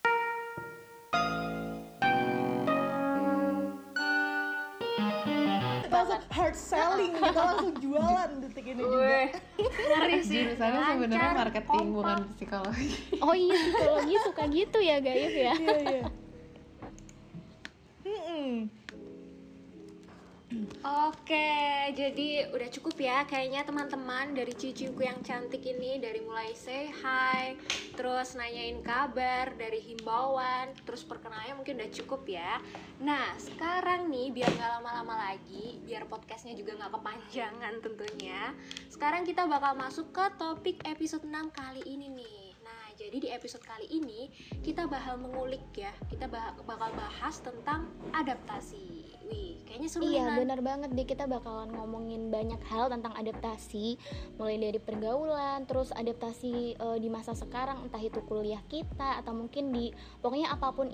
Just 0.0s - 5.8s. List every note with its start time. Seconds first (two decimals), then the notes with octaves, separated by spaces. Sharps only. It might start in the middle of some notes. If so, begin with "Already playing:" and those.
0.05 A#4
1.13 A1 F5 D#6
2.02 F#1 B2 G5
2.67 C#4 D#5
3.15 G2
3.96 D4 G4 F#6
4.81 A#4
4.98 G#3
5.10 D#5
5.27 D4
5.47 G3
5.60 B2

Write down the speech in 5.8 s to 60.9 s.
langsung hard selling kita langsung jualan detik ini juga ngeri sih. Jurusannya sebenarnya Lancar, marketing kompak. bukan psikologi. oh iya psikologi suka gitu ya Gayu ya iya iya. Oke, jadi udah cukup ya kayaknya teman-teman dari ciciku yang cantik ini dari mulai say hi, terus nanyain kabar, dari himbauan, terus perkenalannya mungkin udah cukup ya. Nah, sekarang nih biar nggak lama-lama lagi, biar podcastnya juga nggak kepanjangan tentunya. Sekarang kita bakal masuk ke topik episode 6 kali ini nih. Nah, jadi di episode kali ini kita bakal mengulik ya, kita bakal bahas tentang adaptasi. Wih, kayaknya seru Iya benar banget deh. Kita bakalan ngomongin banyak hal tentang adaptasi mulai dari pergaulan terus adaptasi eh, di masa sekarang entah itu kuliah kita atau mungkin di pokoknya apa pun